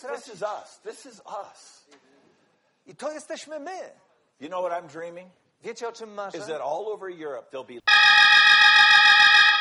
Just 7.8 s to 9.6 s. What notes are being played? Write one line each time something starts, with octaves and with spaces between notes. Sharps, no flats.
G#5 D#6 G#6 A#6